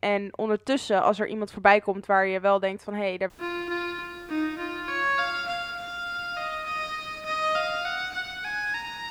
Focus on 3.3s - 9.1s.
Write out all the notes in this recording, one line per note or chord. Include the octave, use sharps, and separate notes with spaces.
F4
F4
D#4
F4
C#5
F5
F5
F5
D#5
D#5
D#5
F5
F#5
F#5
G#5
A#5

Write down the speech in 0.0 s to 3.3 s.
En ondertussen, als er iemand voorbij komt waar je wel denkt van hé, hey, daar